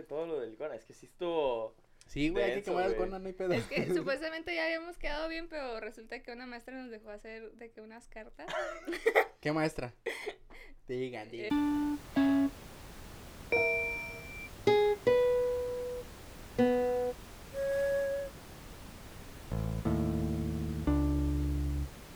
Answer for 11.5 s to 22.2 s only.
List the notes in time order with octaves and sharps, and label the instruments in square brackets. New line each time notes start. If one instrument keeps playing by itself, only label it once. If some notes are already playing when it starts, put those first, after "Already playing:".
[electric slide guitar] D4
C#4 E5
[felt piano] A#4 E5 [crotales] D7
[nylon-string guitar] G#4
B4
B3
[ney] C#5
[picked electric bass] A1
D#2 A2
C#2 D4